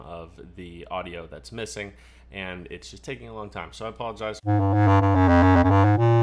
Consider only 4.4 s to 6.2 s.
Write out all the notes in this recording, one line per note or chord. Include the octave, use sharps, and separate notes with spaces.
G#2
G2
G#2
G2
G2
F#2
F2
F#2
F2
F#2
G2
G#2
A#2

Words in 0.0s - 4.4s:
of the audio that's missing, and it's just taking a long time. So I apologize